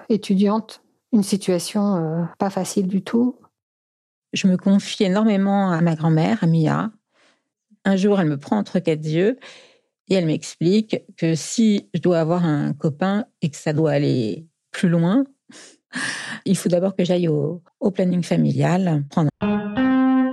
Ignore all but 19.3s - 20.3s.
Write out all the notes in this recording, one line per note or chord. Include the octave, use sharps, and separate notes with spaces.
G#3
C4